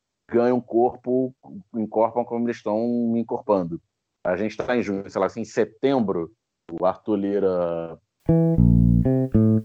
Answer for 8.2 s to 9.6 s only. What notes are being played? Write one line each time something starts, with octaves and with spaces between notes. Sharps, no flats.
E3
A#1
C3
A2